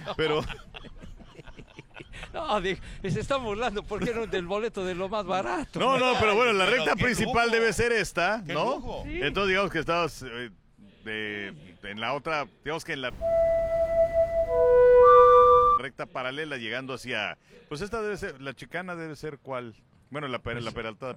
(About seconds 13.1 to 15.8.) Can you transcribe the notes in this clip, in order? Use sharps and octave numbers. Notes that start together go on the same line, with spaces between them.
E5
B4
D6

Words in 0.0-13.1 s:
pero No, di- se está burlando porque era del boleto de lo más barato. no, no, pero bueno, la recta principal lujo. debe ser esta, ¿no? Entonces digamos que estabas eh, de, en la otra, digamos que en la